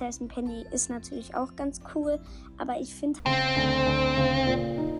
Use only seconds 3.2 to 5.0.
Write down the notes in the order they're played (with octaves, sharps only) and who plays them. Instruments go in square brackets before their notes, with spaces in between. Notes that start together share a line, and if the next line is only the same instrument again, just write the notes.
[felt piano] C#3 [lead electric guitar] C4
[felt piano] D2
D2
C#3
A#2
D#4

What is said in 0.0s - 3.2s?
Häschen Penny ist natürlich auch ganz cool. Aber ich finde